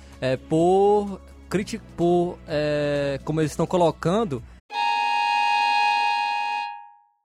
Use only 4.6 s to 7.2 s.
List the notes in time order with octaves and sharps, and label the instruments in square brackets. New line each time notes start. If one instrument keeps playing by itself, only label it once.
[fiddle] G#5 A#5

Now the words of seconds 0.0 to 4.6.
é, por, por é, como eles estão colocando,